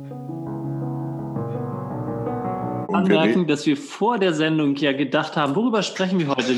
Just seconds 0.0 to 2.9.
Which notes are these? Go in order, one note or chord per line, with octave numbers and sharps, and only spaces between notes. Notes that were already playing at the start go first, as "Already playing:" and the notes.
Already playing: C#3
B3
E3
C#2
C#3
B3
E3
C#2
A#2
B3
F#3
B1
A#2
B3
F#3
B1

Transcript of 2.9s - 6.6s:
anmerken, dass wir vor der Sendung ja gedacht haben, worüber sprechen wir heute?